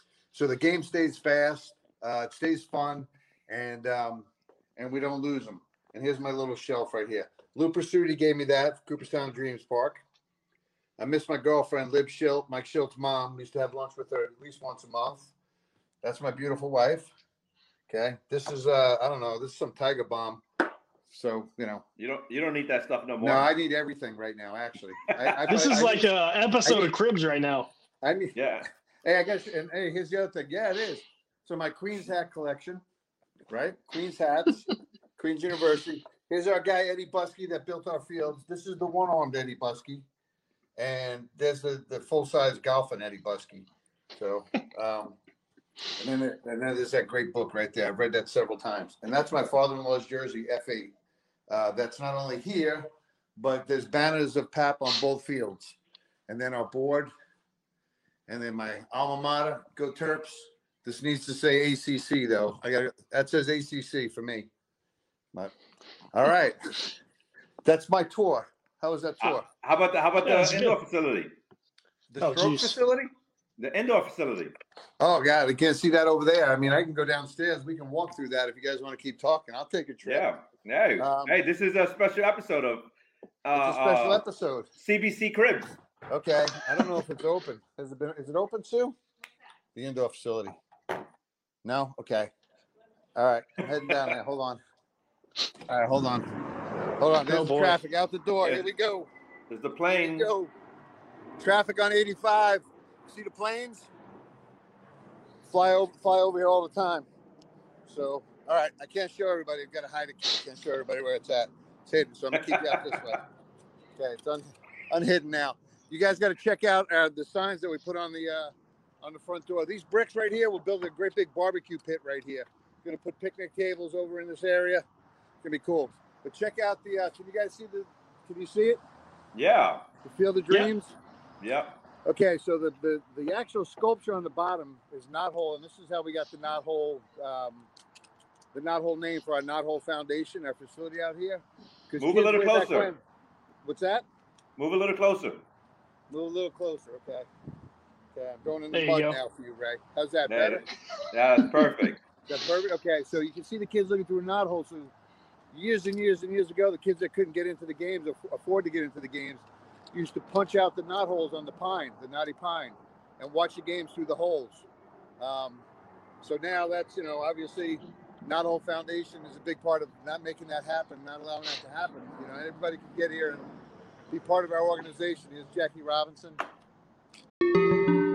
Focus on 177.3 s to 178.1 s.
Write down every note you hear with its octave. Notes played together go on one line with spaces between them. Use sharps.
F4
F3 G4
F3
D4